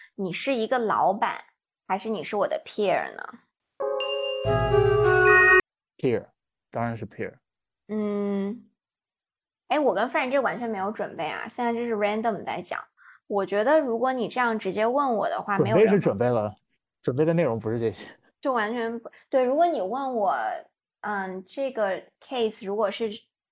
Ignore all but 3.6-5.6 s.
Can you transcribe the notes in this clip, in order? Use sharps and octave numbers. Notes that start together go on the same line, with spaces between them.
G#4 C5 C#5
F7
A1 B2 G#4 E5
G4 G#4
F#4
G#4 D#6 A#6 D#7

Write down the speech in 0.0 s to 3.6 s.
你是一个老板，还是你是我的 peer 呢